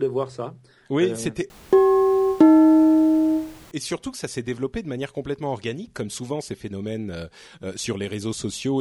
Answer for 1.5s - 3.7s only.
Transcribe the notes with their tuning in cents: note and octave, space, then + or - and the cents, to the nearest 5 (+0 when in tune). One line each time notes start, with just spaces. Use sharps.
G4 -35
D#4 +20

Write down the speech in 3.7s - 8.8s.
et surtout que ça s'est développé de manière complètement organique, comme souvent ces phénomènes sur les réseaux sociaux